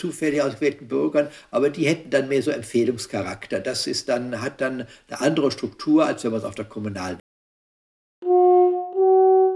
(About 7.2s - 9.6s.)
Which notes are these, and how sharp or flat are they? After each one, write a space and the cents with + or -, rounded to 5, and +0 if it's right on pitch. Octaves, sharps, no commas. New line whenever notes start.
F#4 -45
F#4 +40